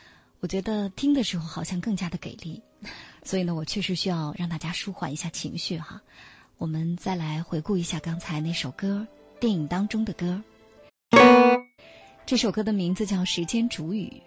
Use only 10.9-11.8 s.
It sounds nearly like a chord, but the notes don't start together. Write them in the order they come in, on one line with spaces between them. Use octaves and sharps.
A#3 C#5 B3